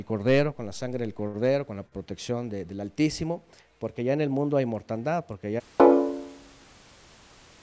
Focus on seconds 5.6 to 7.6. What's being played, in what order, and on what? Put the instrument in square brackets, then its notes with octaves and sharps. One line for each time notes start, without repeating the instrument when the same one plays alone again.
[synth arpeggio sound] C#4 F4 A4 B4 D5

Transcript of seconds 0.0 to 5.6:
Cordero, con la sangre del Cordero, con la protección de, del Altísimo, porque ya en el mundo hay mortandad, porque ya